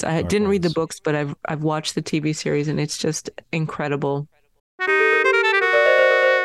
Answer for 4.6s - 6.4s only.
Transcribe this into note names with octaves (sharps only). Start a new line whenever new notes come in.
F#4
D#4 G4
A4
A#4
G4 C5
A#4
A4
G4
F#4 A#4
A#4 D5
C5 D#5
C5
A#4
C5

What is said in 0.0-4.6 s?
I Dark didn't read the books, but I've I've watched the TV series, and it's just incredible.